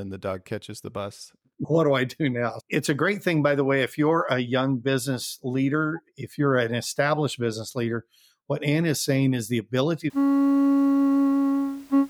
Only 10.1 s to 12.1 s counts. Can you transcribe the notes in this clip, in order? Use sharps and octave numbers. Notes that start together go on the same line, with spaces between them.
C#4
C#4